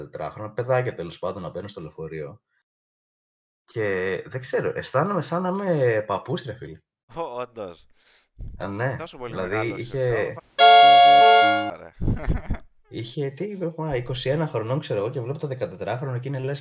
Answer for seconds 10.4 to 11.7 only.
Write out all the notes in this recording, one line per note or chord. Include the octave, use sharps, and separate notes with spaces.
A3 C#5 F5
D2
D2
A3
G#2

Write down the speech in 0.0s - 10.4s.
14χρονα, παιδάκια τέλος πάντων να μπαίνουν στο λεωφορείο. Και δεν ξέρω, αισθάνομαι σαν να είμαι παππούς, ρε φίλε. Όντως. Α, ναι, Τόσο πολύ δηλαδή μεγάλος είχε, είχε...